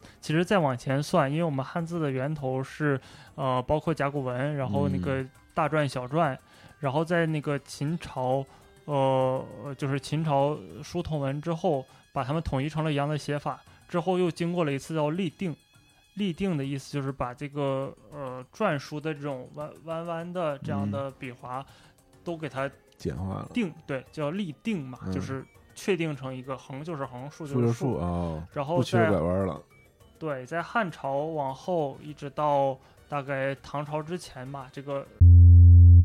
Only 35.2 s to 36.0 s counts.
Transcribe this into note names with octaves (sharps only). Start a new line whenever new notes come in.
F2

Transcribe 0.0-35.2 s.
其实再往前算，因为我们汉字的源头是呃，包括甲骨文，然后那个大篆、小篆，然后在那个秦朝，呃，就是秦朝书同文之后，把它们统一成了一样的写法，之后又经过了一次叫立定。立定的意思就是把这个呃篆书的这种弯弯弯的这样的笔划，都给它简化了，定，对，叫立定嘛，嗯。就是确定成一个横就是横，竖就是竖哦，然后不曲拐在弯了，对，在汉朝往后一直到大概唐朝之前吧，这个